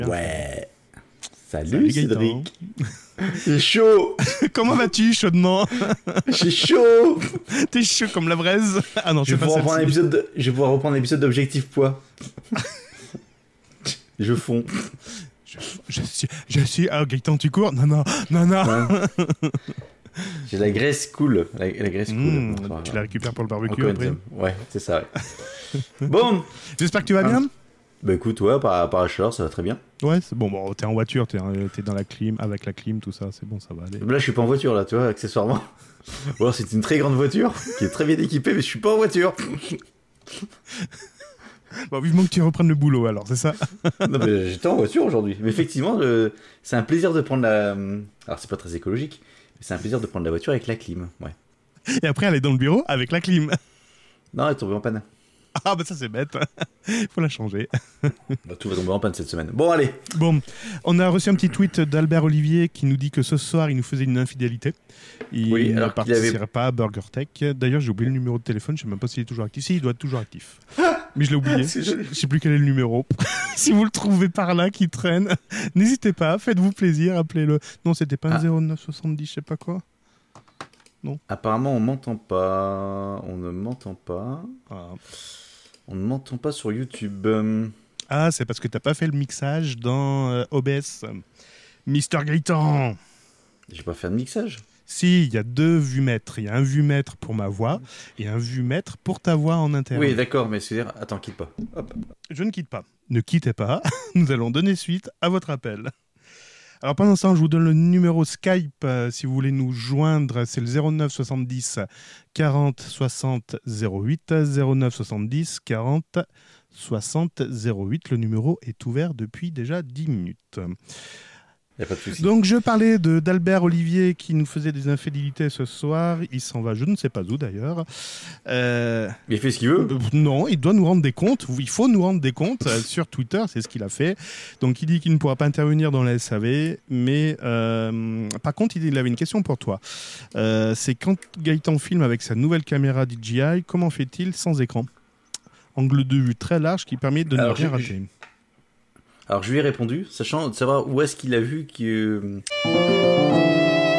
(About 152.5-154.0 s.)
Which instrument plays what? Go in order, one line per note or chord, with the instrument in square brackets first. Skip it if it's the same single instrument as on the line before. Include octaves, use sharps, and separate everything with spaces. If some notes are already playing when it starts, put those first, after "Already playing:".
Already playing: [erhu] D5
[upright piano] E3
F3
G3
F3
D3
[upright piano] E3 [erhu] E5